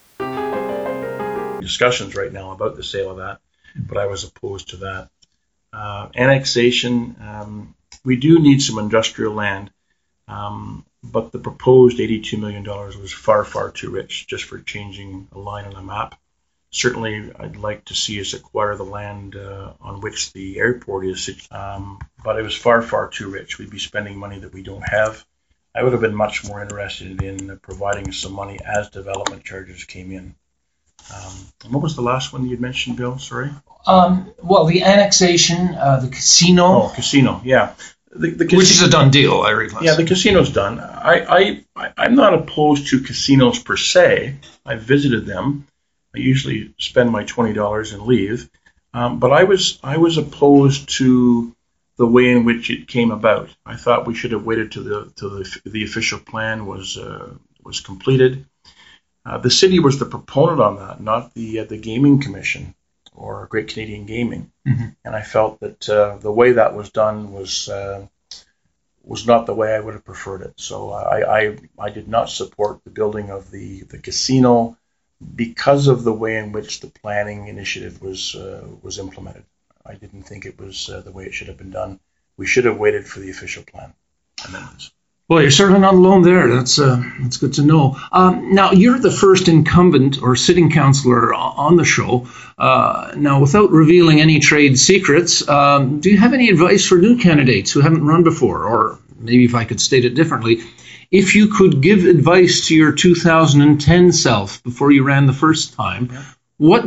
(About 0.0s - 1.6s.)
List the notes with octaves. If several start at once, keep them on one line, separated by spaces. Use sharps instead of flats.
C3 G4
C3 G#4
G3 C5
A#3 D5
C3 C5
C3 A#4
G3 G#4
A#3 G4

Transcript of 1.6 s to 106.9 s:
discussions right now about the sale of that, but I was opposed to that. Uh, annexation, um, we do need some industrial land, um, but the proposed $82 million was far, far too rich just for changing a line on a map. Certainly, I'd like to see us acquire the land uh, on which the airport is, um, but it was far, far too rich. We'd be spending money that we don't have. I would have been much more interested in providing some money as development charges came in. Um, what was the last one you mentioned, Bill? Sorry. Um, well, the annexation, uh, the casino. Oh, casino. Yeah. The, the Which is a done deal, I realize. Yeah, the casino's done. I, I, I'm not opposed to casinos per se. I've visited them. I usually spend my twenty dollars and leave. Um, but I was I was opposed to the way in which it came about. I thought we should have waited till the till the, the official plan was uh, was completed. Uh, the city was the proponent on that, not the uh, the gaming commission or Great Canadian Gaming. Mm-hmm. And I felt that uh, the way that was done was uh, was not the way I would have preferred it. So I, I I did not support the building of the the casino because of the way in which the planning initiative was uh, was implemented. I didn't think it was uh, the way it should have been done. We should have waited for the official plan amendments. Well, you're certainly not alone there. That's uh, that's good to know. Um, now, you're the first incumbent or sitting councillor on the show. Uh, now, without revealing any trade secrets, um, do you have any advice for new candidates who haven't run before? Or maybe if I could state it differently, if you could give advice to your 2010 self before you ran the first time, what